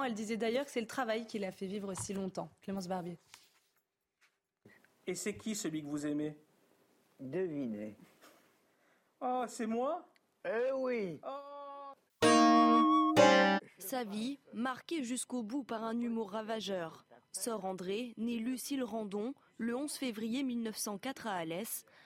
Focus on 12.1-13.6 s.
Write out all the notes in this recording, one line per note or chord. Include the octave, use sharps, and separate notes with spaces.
A#3 D#4 C#6
G3 C#4 D4 C5